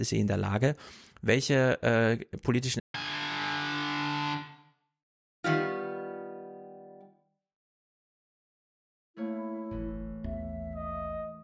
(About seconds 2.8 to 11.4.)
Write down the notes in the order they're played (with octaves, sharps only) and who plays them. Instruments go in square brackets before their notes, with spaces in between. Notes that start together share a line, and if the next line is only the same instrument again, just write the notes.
[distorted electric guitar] D3 G#5
[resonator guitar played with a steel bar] D#3 G3 B3 F4
[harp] A3 A#3 C#5 [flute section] E4
[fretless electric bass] D1 G1 A2 [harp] E3 C#4
[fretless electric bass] A1 D#2 B3 [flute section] E5
[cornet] D#5